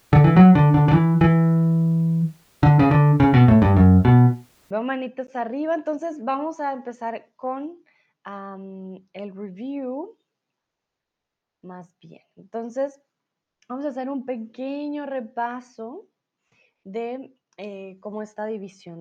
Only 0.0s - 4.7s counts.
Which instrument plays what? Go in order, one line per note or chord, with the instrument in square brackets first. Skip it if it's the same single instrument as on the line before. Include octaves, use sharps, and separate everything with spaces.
[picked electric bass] D3
E3
F#3
D3
D3
D3
E3
E3
D3
C#3
D3
C#3
B2
A2
G2
F#2
B2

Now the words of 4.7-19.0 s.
veo manitas arriba. Entonces vamos a empezar con el review. Más bien. Entonces, vamos a hacer un pequeño repaso de eh, como esta división,